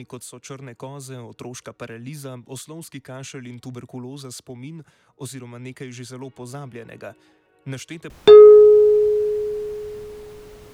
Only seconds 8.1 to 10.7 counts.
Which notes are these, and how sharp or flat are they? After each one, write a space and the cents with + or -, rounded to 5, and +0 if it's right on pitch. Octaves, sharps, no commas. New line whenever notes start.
G#4 +25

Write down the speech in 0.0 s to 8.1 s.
kot so črne koze, otroška paraliza, oslovski kašelj in tuberkuloza spomin oziroma nekaj že zelo pozabljenega. Naštete